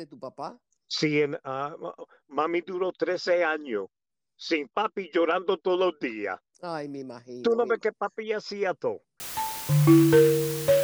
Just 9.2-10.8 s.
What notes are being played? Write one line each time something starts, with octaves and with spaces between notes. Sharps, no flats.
A5
D3
E4
A#4
C#5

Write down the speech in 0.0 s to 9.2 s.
de tu papá? Sí, en, ma- mami duró 13 años sin papi llorando todos los días. Ay, me imagino. Tú no me ves que papi hacía todo.